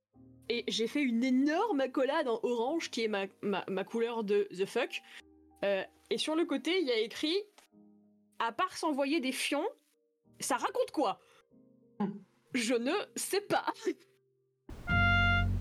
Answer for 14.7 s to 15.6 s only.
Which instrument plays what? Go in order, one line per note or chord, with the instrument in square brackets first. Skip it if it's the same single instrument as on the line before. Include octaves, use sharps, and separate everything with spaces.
[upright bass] F#1 F#2 [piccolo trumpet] F5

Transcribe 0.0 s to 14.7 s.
Et j'ai fait une énorme accolade en orange qui est ma, ma, couleur de The Fuck. Euh, et sur le côté, il y a écrit À part s'envoyer des fions, ça raconte quoi? Je ne sais pas.